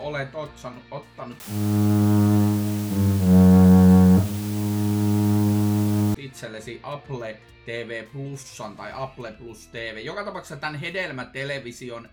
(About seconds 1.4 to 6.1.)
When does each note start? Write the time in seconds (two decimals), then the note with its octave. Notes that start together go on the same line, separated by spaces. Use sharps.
1.50 G#2
2.89 G2
3.24 F#2
4.29 G#2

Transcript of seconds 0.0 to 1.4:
olet otsanut, ottanut